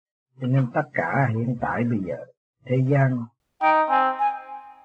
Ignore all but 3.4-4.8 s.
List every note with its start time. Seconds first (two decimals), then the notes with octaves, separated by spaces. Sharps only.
3.61 D#4 G5
3.90 C4 G#5
4.19 G#5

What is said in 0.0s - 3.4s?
Cho nên tất cả hiện tại bây giờ thế gian